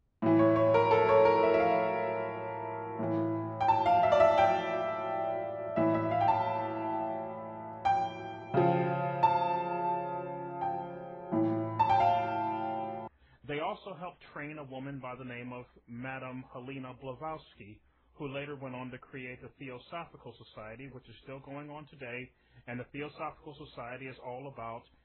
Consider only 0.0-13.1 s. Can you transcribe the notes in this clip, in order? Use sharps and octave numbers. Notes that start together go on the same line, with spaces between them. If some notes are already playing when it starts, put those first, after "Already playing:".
A2 E3
C#5
C#5
A#4
A4
C#5
A#4
E5
E5
F5
A2 E3
G5
A5
F5
E5
D5
E5
G5
A2 E3 E5
E5
F5
G5
A5
G5
C#3 F3
A5
G5
A2 E3
A5
G5
F5